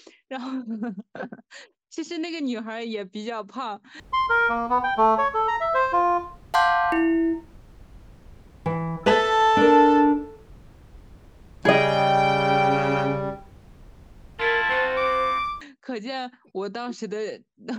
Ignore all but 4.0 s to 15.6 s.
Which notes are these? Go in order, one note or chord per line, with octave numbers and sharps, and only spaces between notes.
C6
A#4
A#3
B3
G5
A3
C#5
A4
A#5
E5
C5
F4
F5 F#5 A5 C6 D6 G6
E4
E3
A4 B4 E5 A5
D4 A#4
C#3 G3 G#4 D#5 G5
E4 F4 A#4 A5
C4 F4 F#4 C5
D6